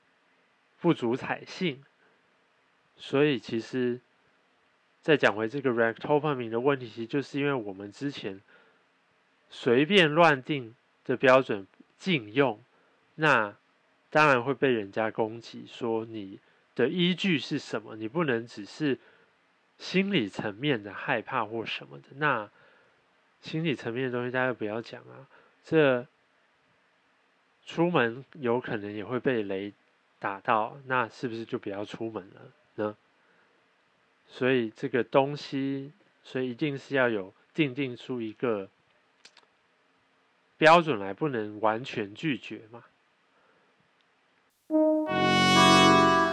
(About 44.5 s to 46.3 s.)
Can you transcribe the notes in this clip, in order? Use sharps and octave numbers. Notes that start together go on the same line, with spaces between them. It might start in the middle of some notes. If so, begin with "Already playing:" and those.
D#4
F#1 F#4
E4 G4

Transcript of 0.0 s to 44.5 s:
不足采信，所以其实 再讲回这个 rectopamine 的问题，其实就是因为我们之前 随便乱定的标准禁用，那当然会被人家攻击，说你的依据是什么？你不能只是心理层面的害怕或什么的。那心理层面的东西大家不要讲啊，这出门有可能也会被雷。打到那是不是就不要出门了呢？所以这个东西，所以一定是要有定定出一个标准来，不能完全拒绝嘛。